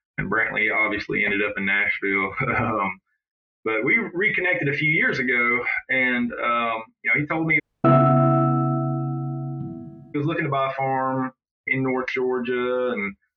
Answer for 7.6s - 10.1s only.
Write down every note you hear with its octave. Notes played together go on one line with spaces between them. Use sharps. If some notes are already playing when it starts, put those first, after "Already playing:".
C#3 B3 E4 E5 F#5 E6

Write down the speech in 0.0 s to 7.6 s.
and Brantley obviously ended up in Nashville. but we reconnected a few years ago, and um, you know he told me he